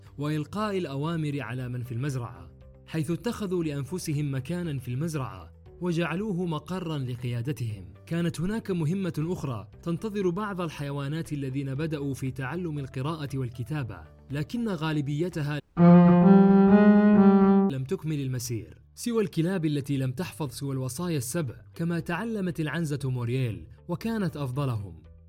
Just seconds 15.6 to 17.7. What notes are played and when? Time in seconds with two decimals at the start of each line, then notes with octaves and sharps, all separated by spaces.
15.78 F3
16.23 G3
16.69 G#3
17.15 G3